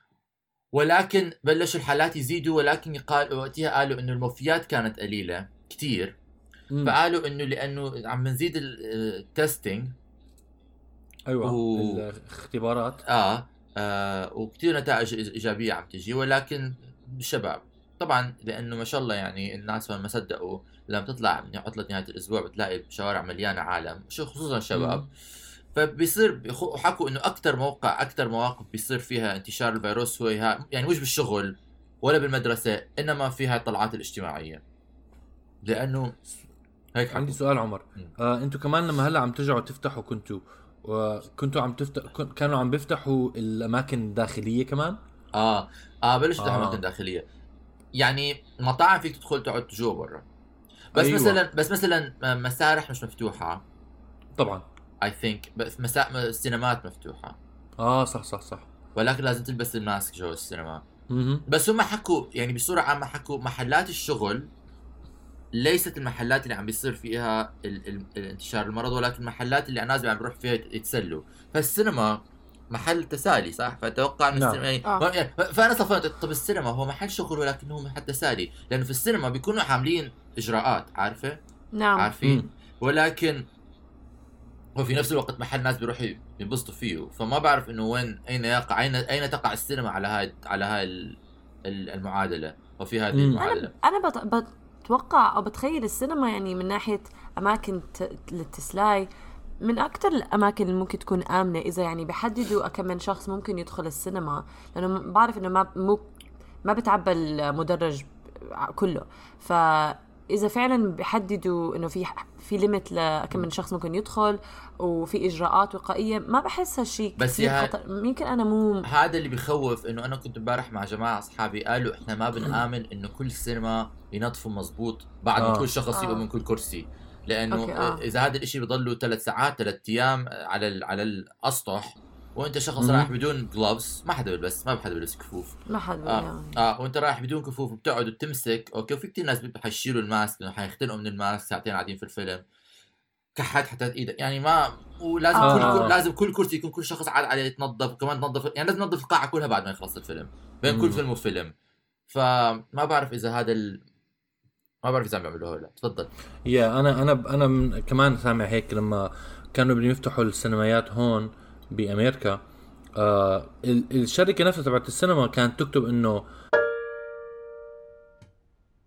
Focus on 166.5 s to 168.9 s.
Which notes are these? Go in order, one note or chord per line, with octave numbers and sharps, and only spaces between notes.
A#4 D5 F6 G#6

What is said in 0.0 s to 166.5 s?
ولكن بلشوا الحالات يزيدوا ولكن يقال وقتها قالوا إنه الوفيات كانت قليلة كتير. مم. فقالوا إنه لأنه عم نزيد التستنج أيوه و- الاختبارات. آه, آه وكثير نتائج إيجابية عم تجي ولكن شباب طبعا لأنه ما شاء الله يعني الناس ما صدقوا لما تطلع من عطلة نهاية الأسبوع بتلاقي الشوارع مليانة عالم شو خصوصا شباب. فبيصير حكوا إنه أكثر موقع أكثر مواقف بيصير فيها انتشار الفيروس هو يعني مش بالشغل ولا بالمدرسة إنما في هاي الطلعات الاجتماعية. لأنه هيك عندي سؤال عمر. مم. آه أنتوا كمان لما هلا عم ترجعوا تفتحوا كنتوا وكنتوا عم تفتح كانوا عم بيفتحوا الأماكن الداخلية كمان؟ آه آه بلشوا آه. يفتحوا أماكن داخلية. يعني مطاعم فيك تدخل تقعد جوا برا. بس أيوة. مثلا بس مثلا مسارح مش مفتوحة. طبعا. اي ثينك بس مسا... السينمات مفتوحة. آه صح صح صح. ولكن لازم تلبس الماسك جوا السينما. مهم. بس هم حكوا يعني بصورة عامة حكوا محلات الشغل ليست المحلات اللي عم بيصير فيها ال... ال... الانتشار المرض ولكن المحلات اللي الناس عم بيروح فيها يت- يتسلوا فالسينما محل تسالي صح فأتوقع ان نعم. السينما يعني آه. يعني فأنا صفنت طب السينما هو محل شغل ولكنه محل تسالي لأنه في السينما بيكونوا عاملين إجراءات عارفة نعم عارفين مم. ولكن وفي نفس الوقت محل ناس بيروحوا ينبسطوا فيه فما بعرف إنه وين أين يقع أين أين تقع السينما على هاي على هاي ال- ال- المعادلة وفي هذه. المعادلة أنا أنا بت... بتوقع أو بتخيل السينما يعني من ناحية أماكن. للتسلاي من أكثر الأماكن اللي ممكن تكون آمنة إذا يعني بحددوا كم من شخص ممكن يدخل السينما لأنه م- بعرف إنه ما مو ما بتعبى المدرج كله فاذا فعلا بحددوا إنه في في ليميت لكم من شخص ممكن يدخل وفي إجراءات وقائية ما بحس هالشيء بس كثير يا- خطر يمكن أنا مو هذا اللي بخوف إنه أنا كنت امبارح مع جماعة أصحابي قالوا إحنا ما بنآمن إنه كل سينما ينظفوا مزبوط بعد ما آه. كل شخص يقوم آه. من كل كرسي لأنه آه. إذا هذا الإشي بضلوا ثلاث ساعات ثلاث أيام على ال- على الأسطح وانت شخص مم. رايح بدون gloves ما حدا بيلبس ما حدا بيلبس كفوف ما حد آه يعني. آه وانت رايح بدون كفوف بتقعد وتمسك okay وفي كثير ناس حيشيلوا ال mask لأنه حيختنقوا من ال mask ساعتين قاعدين في الفيلم كحت حتى إيدك يعني ما ولازم آه. كل آه. كل لازم كل كرسي يكون كل شخص قاعد عليه يتنظف وكمان تنظف يعني لازم تنظف القاعة كلها بعد ما يخلص الفيلم بين كل مم. فيلم وفيلم فما بعرف إذا هذا ال... ما بعرف إذا عم بيعملوه ولا لا تفضل يا أنا أنا أنا من كمان سامع هيك لما كانوا بدهم يفتحوا السينمايات هون بأمريكا. آه ال- الشركة نفسها تبعت السينما كانت تكتب إنه